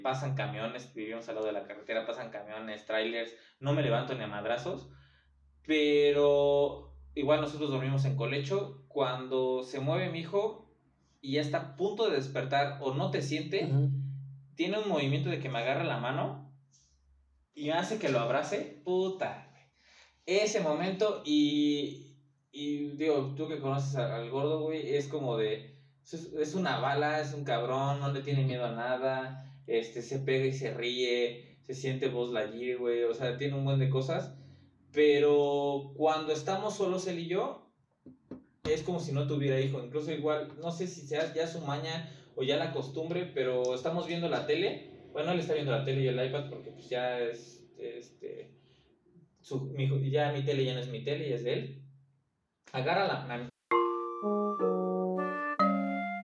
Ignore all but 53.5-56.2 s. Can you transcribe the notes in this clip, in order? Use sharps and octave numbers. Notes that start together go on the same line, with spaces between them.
F4 A#4 A5 C6 D6
G#3
F#3 D#4 A4 A#4
D4
G3 C#4 D5 F5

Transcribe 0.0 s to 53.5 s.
pasan camiones, vivimos al lado de la carretera, pasan camiones, trailers, no me levanto ni a madrazos, pero igual nosotros dormimos en colecho, cuando se mueve mi hijo y ya está a punto de despertar o no te siente, tiene un movimiento de que me agarra la mano y hace que lo abrace, puta. Ese momento y, y digo, tú que conoces al gordo, güey, es como de, es, una bala, es un cabrón, no le tiene miedo a nada, este, se pega y se ríe, se siente voz Lightyear, güey, o sea, tiene un buen de cosas, pero cuando estamos solos él y yo, es como si no tuviera hijo, incluso igual, no sé si sea ya su maña o ya la costumbre, pero estamos viendo la tele. Bueno, él está viendo la tele y el iPad porque pues ya es, este, su, mi, ya mi tele ya no es mi tele, ya es de él. Agarra la- la-